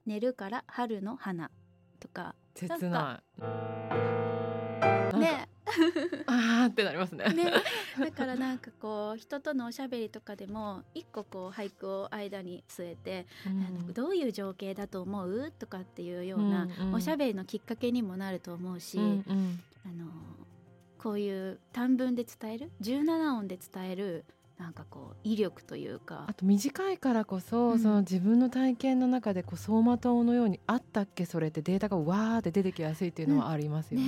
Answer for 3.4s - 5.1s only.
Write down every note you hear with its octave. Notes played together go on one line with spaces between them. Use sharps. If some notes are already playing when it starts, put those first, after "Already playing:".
Already playing: A2 E3 A#3
A2 E3 A#3
A2 G3 A#3 E5 G5